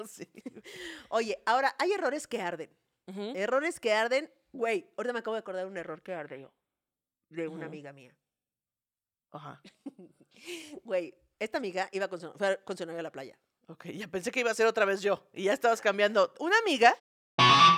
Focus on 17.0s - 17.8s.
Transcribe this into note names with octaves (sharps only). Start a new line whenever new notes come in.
B2
C#3
E3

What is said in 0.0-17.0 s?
Sí. Oye, ahora, hay errores que arden. Errores que arden. Güey, ahorita me acabo de acordar un error que arde yo. De una Ujú. amiga mía. Ajá. Güey, esta amiga iba con su, fue con su novio a la playa. Ok, ya pensé que iba a ser otra vez yo. Y ya estabas cambiando. Una amiga.